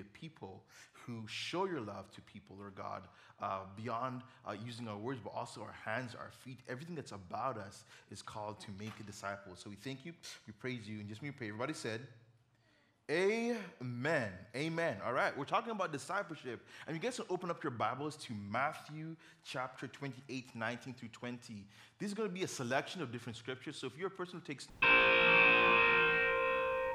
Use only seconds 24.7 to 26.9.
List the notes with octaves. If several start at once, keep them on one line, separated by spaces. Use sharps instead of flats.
A#4 C5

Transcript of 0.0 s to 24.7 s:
a people who show your love to people, or God, uh, beyond uh, using our words, but also our hands, our feet. Everything that's about us is called to make a disciple. So we thank you, we praise you, and just me pray. Everybody said, Amen. Amen. All right, we're talking about discipleship. And you guys can open up your Bibles to Matthew chapter 28, 19 through 20. This is going to be a selection of different scriptures. So if you're a person who takes